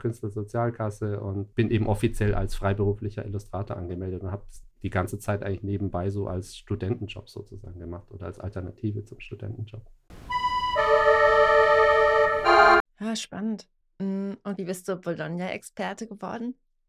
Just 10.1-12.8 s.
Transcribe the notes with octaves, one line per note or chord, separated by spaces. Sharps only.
B5
A4 D5 D#5
A3 F4 G#4 G5 F6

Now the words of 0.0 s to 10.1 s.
Künstlersozialkasse und bin eben offiziell als freiberuflicher Illustrator angemeldet und habe die ganze Zeit eigentlich nebenbei so als Studentenjob sozusagen gemacht oder als Alternative zum Studentenjob.